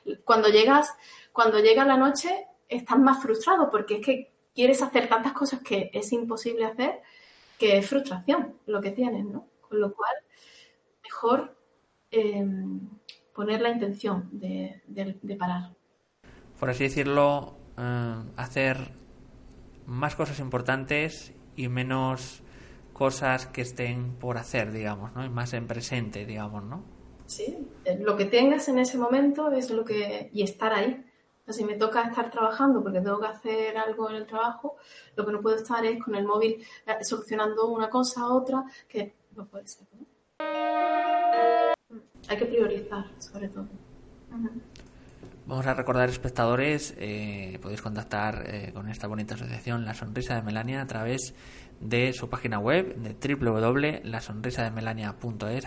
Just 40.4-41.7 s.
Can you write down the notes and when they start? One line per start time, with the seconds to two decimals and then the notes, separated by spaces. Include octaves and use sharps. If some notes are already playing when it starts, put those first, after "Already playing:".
Already playing: D#4 D5
40.55 F5
40.80 F4
41.07 F5
41.32 E4 A#4
41.58 D5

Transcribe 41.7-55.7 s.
Hay que priorizar, sobre todo. Vamos a recordar, espectadores, eh, podéis contactar eh, con esta bonita asociación La Sonrisa de Melania a través de su página web de www.lasonrisademelania.es.